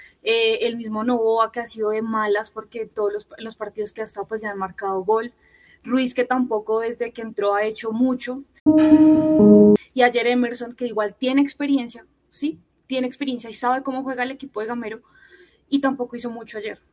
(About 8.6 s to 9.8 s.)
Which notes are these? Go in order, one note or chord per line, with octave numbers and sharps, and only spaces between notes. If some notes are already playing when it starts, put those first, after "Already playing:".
D#4
D#4
D#4
G#3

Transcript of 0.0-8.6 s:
Eh, el mismo Novoa, que ha sido de malas, porque todos los, los, partidos que ha estado, pues ya han marcado gol. Ruiz, que tampoco desde que entró ha hecho mucho.